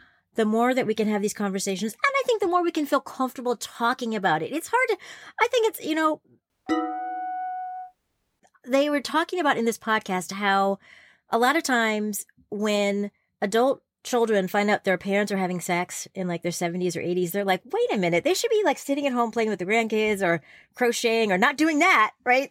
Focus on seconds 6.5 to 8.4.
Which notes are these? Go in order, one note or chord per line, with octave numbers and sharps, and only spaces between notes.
D#4 E4 B4 F#5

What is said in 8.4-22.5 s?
they were talking about in this podcast how a lot of times when adult children find out their parents are having sex in like their 70s or 80s, they're like, wait a minute, they should be like sitting at home playing with the grandkids or crocheting or not doing that, right?